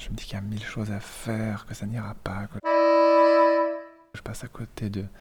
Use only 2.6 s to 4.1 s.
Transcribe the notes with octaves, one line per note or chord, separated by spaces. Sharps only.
E4 D5 D#5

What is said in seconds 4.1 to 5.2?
je passe à côté de,